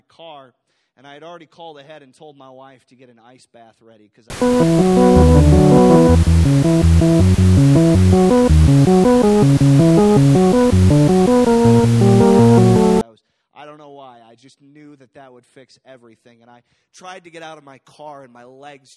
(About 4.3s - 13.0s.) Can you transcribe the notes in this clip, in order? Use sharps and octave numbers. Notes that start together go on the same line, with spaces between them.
B3
E3
F#3
B3
D#2
D3
F#3
B3
E3
E2
E2
C#3
E3
E2
E3
F#2
F#2
C#3
E3
F#2
F#3
B3
D#2
C#3
F#3
B3
G#3
C#3
C#3
E3
G#3
C#3
F#3
B3
F#2
D3
F#3
B3
A#3
A#2
A#2
G3
A#3
A#2
F#3
A3